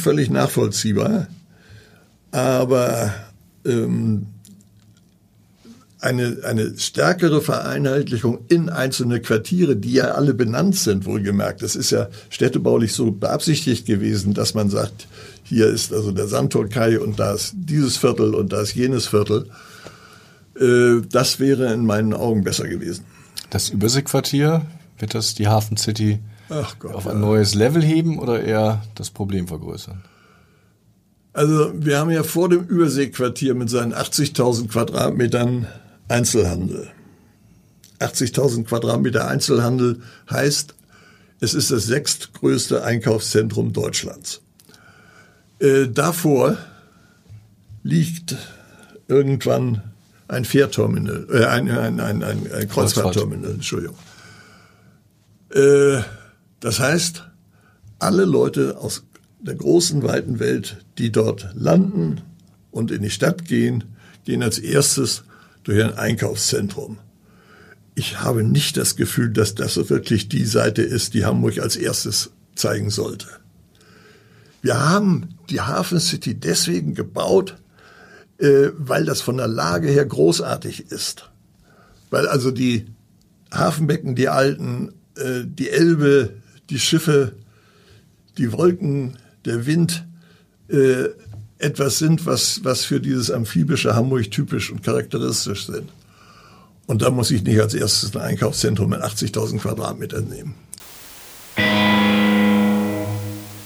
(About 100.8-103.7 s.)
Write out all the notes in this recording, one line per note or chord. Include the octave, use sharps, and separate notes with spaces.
G#2 B4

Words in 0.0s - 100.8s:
ich völlig nachvollziehbar. Aber ähm, eine, eine stärkere Vereinheitlichung in einzelne Quartiere, die ja alle benannt sind, wohlgemerkt. Das ist ja städtebaulich so beabsichtigt gewesen, dass man sagt, hier ist also der Sandtorkai und da ist dieses Viertel und da ist jenes Viertel. Äh, das wäre in meinen Augen besser gewesen. Das Überseequartier, wird das die Hafen City Gott, auf ein neues Level heben oder eher das Problem vergrößern? Also wir haben ja vor dem Überseequartier mit seinen 80.000 Quadratmetern Einzelhandel. 80.000 Quadratmeter Einzelhandel heißt, es ist das sechstgrößte Einkaufszentrum Deutschlands. Äh, davor liegt irgendwann ein Fährterminal, äh, ein, ein, ein, ein, ein Kreuzfahrtterminal, Entschuldigung. Äh, das heißt, alle Leute aus der großen, weiten Welt, die dort landen und in die Stadt gehen, gehen als erstes durch ein Einkaufszentrum. Ich habe nicht das Gefühl, dass das wirklich die Seite ist, die Hamburg als erstes zeigen sollte. Wir haben die Hafen City deswegen gebaut, äh, weil das von der Lage her großartig ist. Weil also die Hafenbecken, die alten, äh, die Elbe, die Schiffe, die Wolken, der Wind, äh, etwas sind, was, was für dieses amphibische Hamburg typisch und charakteristisch sind. Und da muss ich nicht als erstes ein Einkaufszentrum mit 80.000 Quadratmetern nehmen.